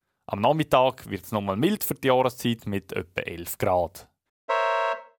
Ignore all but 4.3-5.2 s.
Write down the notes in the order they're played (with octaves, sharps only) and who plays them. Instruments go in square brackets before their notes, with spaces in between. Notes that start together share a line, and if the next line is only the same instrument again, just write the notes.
[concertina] A#4 C5 C#5 E5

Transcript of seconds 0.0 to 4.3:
Am Nachmittag wird es nochmal mild für die Jahreszeit mit etwa 11 Grad.